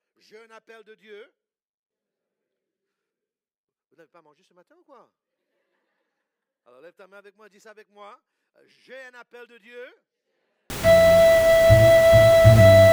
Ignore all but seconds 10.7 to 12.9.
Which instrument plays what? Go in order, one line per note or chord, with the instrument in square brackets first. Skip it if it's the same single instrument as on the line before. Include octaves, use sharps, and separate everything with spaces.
[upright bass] F2 [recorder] E5
[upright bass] A2
A2
A2
[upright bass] G2 [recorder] E5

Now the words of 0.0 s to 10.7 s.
J'ai un appel de Dieu vous n'avez pas mangé ce matin ou quoi? Alors lève ta main avec moi, dis ça avec moi. J'ai un appel de Dieu